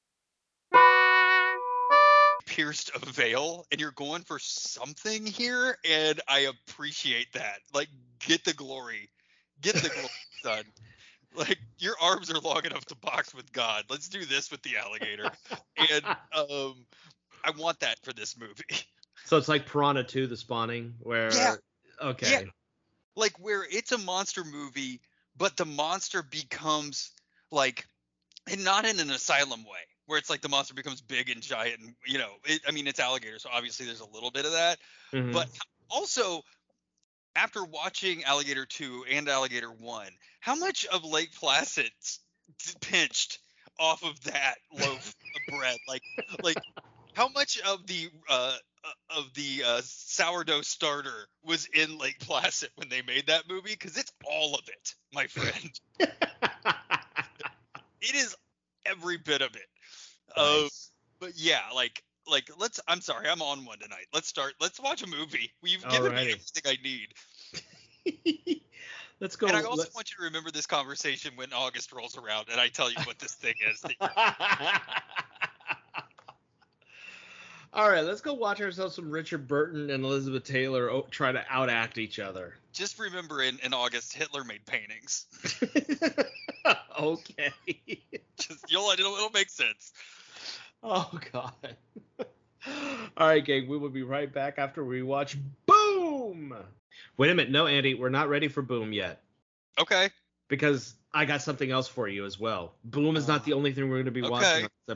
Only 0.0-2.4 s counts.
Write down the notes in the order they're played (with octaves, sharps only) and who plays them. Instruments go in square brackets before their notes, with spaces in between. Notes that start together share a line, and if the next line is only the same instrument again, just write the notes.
[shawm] F#4 [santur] B4 D6
[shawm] D5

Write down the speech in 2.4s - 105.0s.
pierced a veil and you're going for something here and I appreciate that. Like get the glory. Get the glory, son. like your arms are long enough to box with God. Let's do this with the alligator. and um, I want that for this movie. So it's like Piranha 2, The Spawning, where Yeah. okay, Yeah. Like where it's a monster movie, but the monster becomes like, and not in an asylum way, where it's like the monster becomes big and giant, and you know, it, I mean, it's alligator, so obviously there's a little bit of that, Mhm. but also. After watching Alligator 2 and Alligator 1, how much of Lake Placid pinched off of that loaf of bread? Like, like how much of the uh, uh, of the uh, sourdough starter was in Lake Placid when they made that movie? Because it's all of it, my friend. it is every bit of it. Uh, but yeah, like like let's. I'm sorry, I'm on one tonight. Let's start. Let's watch a movie. You've given me everything I need. Let's go. and I also let's- want you to remember this conversation when August rolls around and I tell you what this thing is. All right, let's go watch ourselves some Richard Burton and Elizabeth Taylor o- try to outact each other. just remember in, in August, Hitler made paintings. okay. Just you'll it'll, it'll make sense. Oh God. All right, gang. We will be right back after we watch Boom. Wait a minute. No, Andy, we're not ready for Boom yet Okay. because I got something else for you as well. Boom is not the only thing we're going to be Okay. watching on this